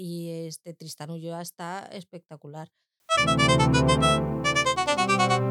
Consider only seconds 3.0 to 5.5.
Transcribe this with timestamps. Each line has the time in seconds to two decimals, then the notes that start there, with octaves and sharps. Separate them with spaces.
3.10 E5
3.17 D2 C3 E3 A3 C4 D5
3.27 E5
3.38 D5
3.48 C5
3.59 A4
3.73 B4
3.88 C5
4.02 E5
4.45 D5
4.55 D5
4.66 C5
4.77 F#4
4.87 B2 G3 C4 D4
4.98 F#4
5.09 G4
5.19 F#4
5.29 F#4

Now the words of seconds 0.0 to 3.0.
Y este Tristan Ulloa está espectacular.